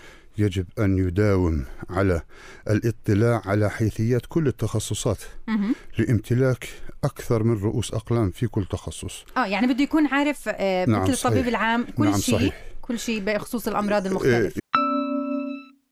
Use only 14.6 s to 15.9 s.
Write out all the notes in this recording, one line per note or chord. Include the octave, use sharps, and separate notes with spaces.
B3 C#4 D5 E6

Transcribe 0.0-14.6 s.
يجب أن يداوم على الاطلاع على حيثيات كل التخصصات لامتلاك أكثر من رؤوس أقلام في كل تخصص. آه يعني بده يكون عارف آه نعم مثل الطبيب العام كل نعم شيء صحيح. كل شيء بخصوص الأمراض المختلفة.